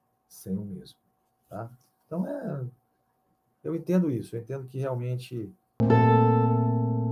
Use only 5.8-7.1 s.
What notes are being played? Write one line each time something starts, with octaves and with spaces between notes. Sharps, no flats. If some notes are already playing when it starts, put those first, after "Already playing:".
Already playing: A#2 A3 C4
A4